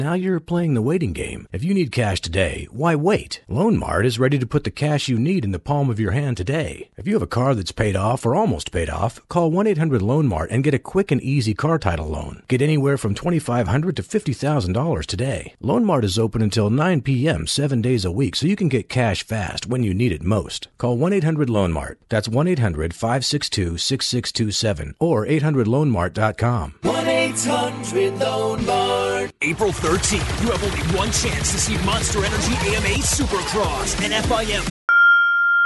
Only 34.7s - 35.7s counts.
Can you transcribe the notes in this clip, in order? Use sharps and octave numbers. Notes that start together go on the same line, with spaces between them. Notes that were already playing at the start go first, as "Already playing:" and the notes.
F6